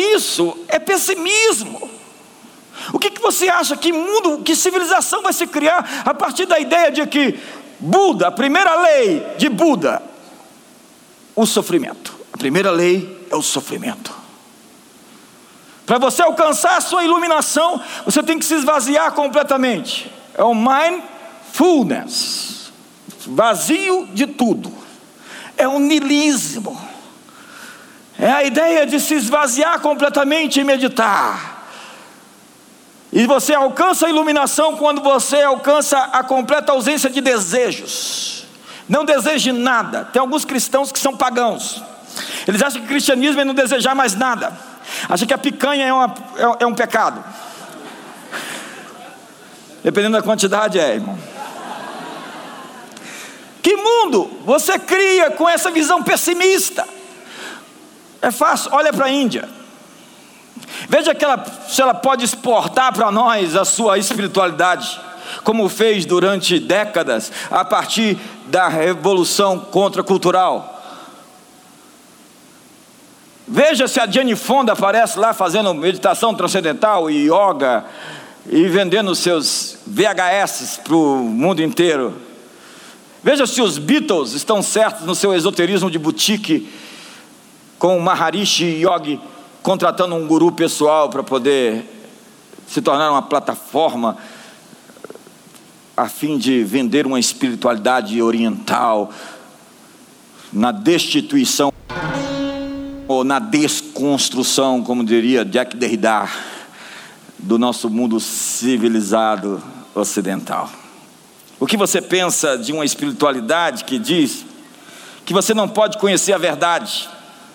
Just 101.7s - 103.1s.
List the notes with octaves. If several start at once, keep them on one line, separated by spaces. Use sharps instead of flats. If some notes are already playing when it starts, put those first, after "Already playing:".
A#2
F3
D#3
C3
C#4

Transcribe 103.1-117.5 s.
ou na desconstrução, como diria Jack Derrida, do nosso mundo civilizado ocidental. O que você pensa de uma espiritualidade que diz que você não pode conhecer a verdade?